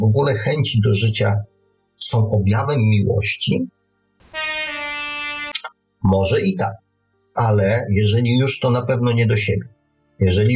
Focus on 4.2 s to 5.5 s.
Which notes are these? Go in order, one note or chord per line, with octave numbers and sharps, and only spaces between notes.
D#4
D4